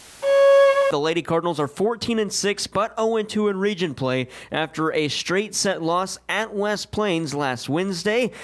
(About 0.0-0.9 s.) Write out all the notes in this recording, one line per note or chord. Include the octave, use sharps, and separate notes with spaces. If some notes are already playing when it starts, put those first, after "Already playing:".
C#5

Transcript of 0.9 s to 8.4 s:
The Lady Cardinals are 14 and 6, but 0 and 2 in region play after a straight set loss at West Plains last Wednesday.